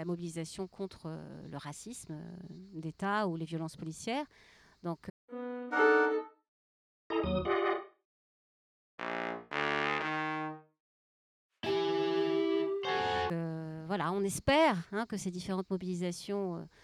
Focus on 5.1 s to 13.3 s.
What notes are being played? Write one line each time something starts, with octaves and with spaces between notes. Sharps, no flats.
B3
D4 D#4 A4 A#4 F#5
E4 G#4 A4 D#5 A#5
D#2 F#3 D#6
F4 G4 G#4 D5 D#5 F#5
A#1
D2
D#3
E4 G4 G#5
F#4 A4 C5 G#5